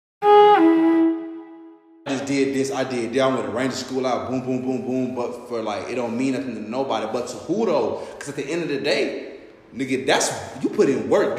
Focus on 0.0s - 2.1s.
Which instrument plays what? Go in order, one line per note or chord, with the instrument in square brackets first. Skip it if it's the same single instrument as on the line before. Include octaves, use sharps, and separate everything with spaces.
[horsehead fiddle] G#4
E4